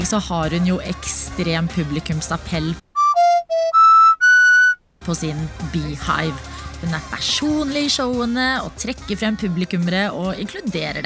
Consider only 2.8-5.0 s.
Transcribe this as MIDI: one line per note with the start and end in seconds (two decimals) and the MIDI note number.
2.96 3.14 86
3.15 3.37 77
3.50 3.70 76
3.73 4.11 88
4.21 4.71 90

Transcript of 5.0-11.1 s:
på sin Beehive. Hun er personlig i showene og trekker frem publikummere og inkluderer